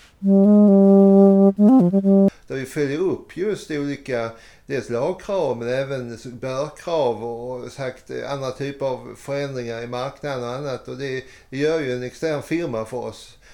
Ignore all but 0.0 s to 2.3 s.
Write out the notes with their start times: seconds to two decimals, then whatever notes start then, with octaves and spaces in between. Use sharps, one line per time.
0.23 G3
0.45 G#3
0.68 G3
1.58 G#3
1.69 C4
1.80 F3
1.92 G3
2.03 G3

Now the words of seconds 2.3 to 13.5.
där vi följer upp just olika dels lagkrav men även börkrav och sagt eh, andra typer av förändringar i marknaden och annat och det gör ju en extern firma för oss.